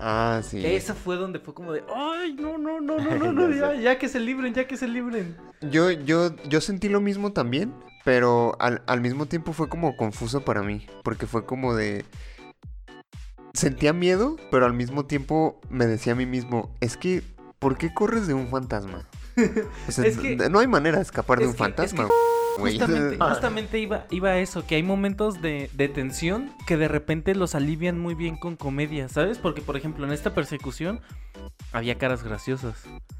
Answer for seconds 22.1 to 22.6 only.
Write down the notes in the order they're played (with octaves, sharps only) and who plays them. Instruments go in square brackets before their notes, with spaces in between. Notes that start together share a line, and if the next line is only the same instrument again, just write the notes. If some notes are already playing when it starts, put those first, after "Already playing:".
Already playing: [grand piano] A#4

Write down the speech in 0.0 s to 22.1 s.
Ah, sí. Esa fue donde fue como de, ay, no, no, no, no, no, no, ya, ya que se libren, ya que se libren. Yo, yo, yo sentí lo mismo también, pero al, al mismo tiempo fue como confuso para mí, porque fue como de... Sentía miedo, pero al mismo tiempo me decía a mí mismo, es que, ¿por qué corres de un fantasma? O sea, Es que- no hay manera de escapar de un que- es fantasma, que